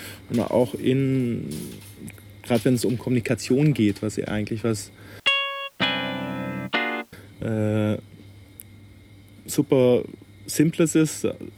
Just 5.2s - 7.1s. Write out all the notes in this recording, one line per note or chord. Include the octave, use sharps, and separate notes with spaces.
C#5
C2 F#2 C4 D4 B4 G#5
A#3 D4 F4 F#4 G#4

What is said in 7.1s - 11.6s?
äh, super Simples ist,